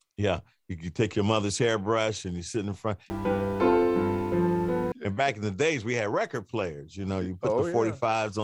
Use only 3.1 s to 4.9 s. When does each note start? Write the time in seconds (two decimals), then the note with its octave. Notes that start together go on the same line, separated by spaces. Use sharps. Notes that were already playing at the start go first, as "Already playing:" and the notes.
Already playing: G2 E4 G4
3.25 G2 G4 B4
3.60 C4 F4 A4
3.96 G2
4.32 F3
4.68 B3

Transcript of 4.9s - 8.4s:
And back in the days, we had record players. You know, you put oh, the 45s yeah.